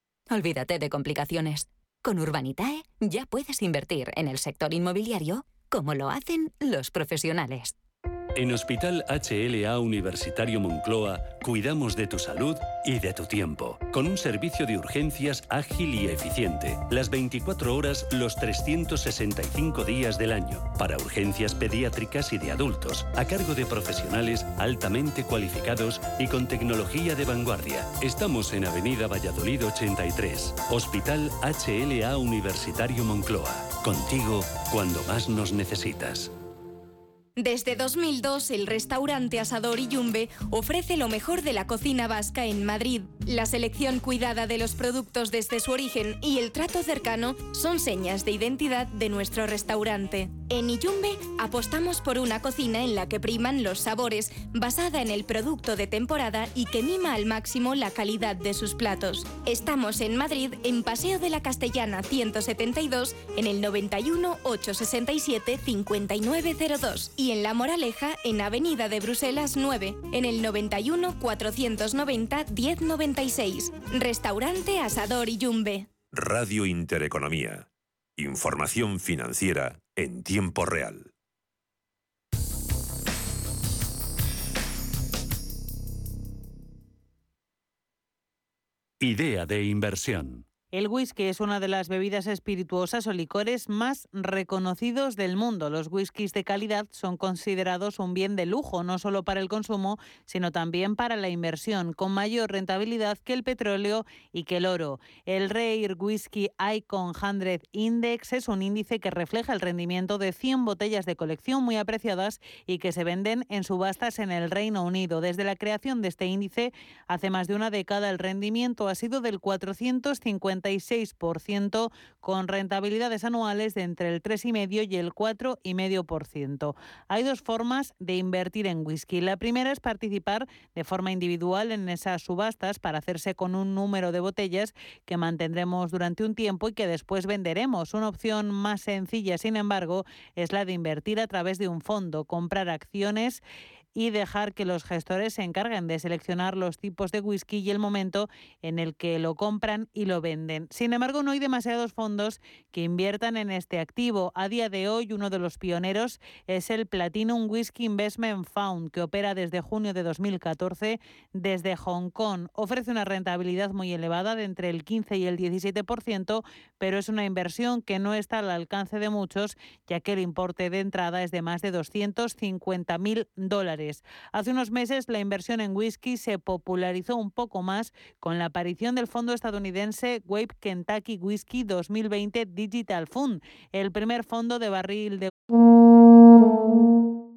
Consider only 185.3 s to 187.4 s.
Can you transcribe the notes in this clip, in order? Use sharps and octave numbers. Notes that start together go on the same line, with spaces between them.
A#3
A3
A#3